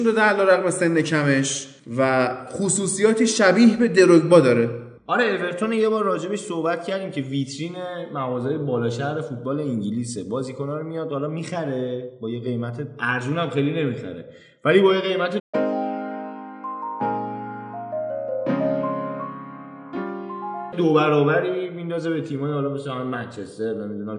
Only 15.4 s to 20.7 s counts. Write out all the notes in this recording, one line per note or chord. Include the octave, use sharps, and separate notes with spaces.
G#3 C4 D#4 A#4 D#5
G5
C6
A#5
A#2 G#3 C4 D#4 A#4 G#5
F5
D#5
C#5
C5
C#3 F3 G#3 C4 C#5
D#5
C#5
C6
C#6
G3 C#4 F4
C6
G#5
F5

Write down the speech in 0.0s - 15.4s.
داده علیرغم سن کمش و خصوصیاتی شبیه به دروگبا داره. آره اورتون یه بار راجبش صحبت کردیم که ویترین مغازه بالا شهر فوتبال انگلیسه. بازیکن‌ها رو میاد حالا می‌خره با یه قیمت ارزون هم خیلی نمی‌خره. ولی با یه قیمت